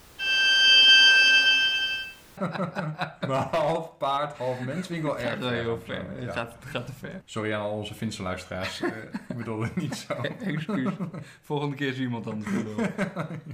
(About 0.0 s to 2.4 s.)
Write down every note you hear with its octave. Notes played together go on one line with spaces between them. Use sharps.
G6 E7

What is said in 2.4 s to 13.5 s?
maar half paard, half mens vind ik wel erg heel Ja. ver. Het gaat, te ver. Sorry aan al onze Finse luisteraars. ik bedoel het niet zo. Excuus. Volgende keer is iemand anders bedoeld.